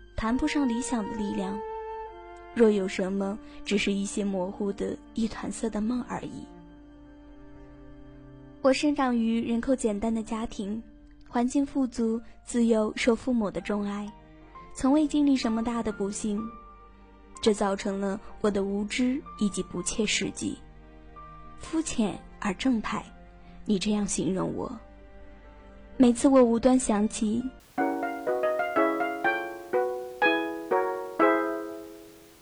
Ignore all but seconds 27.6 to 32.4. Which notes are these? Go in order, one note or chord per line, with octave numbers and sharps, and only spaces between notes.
C#4 E4 G4 A#4 F#5
F5
F#4 B4 D#5
D#5
F5
C#4 E4 G#4 C#5 E5
F5
F4 A4 C#5 G5
F#4 B4
E4 G#4 B4 G#5
F#4 A#4 C#5
E4 G#4 C5 E5